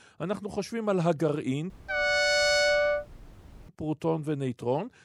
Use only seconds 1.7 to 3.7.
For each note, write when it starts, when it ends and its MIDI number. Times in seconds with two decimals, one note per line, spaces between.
1.90 2.98 74
1.90 2.99 78